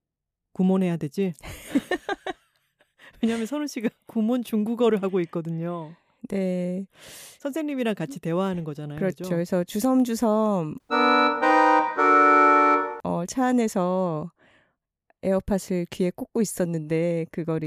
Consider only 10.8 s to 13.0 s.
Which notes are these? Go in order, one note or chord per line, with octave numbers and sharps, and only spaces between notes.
B3 D4 A#4 E6
D#4 B4 C5 G5 A#5
D4 F#4 A4 A#4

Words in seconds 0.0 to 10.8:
구몬해야 되지? 왜냐하면 선우 씨가 구몬 중국어를 하고 있거든요. 네. 선생님이랑 같이 대화하는 거잖아요. 그렇죠. 그렇죠? 그래서 주섬주섬